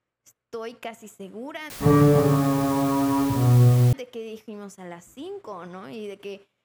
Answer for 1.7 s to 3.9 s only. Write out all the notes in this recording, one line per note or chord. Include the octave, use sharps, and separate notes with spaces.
D3
C#3
B2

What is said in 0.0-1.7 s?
estoy casi segura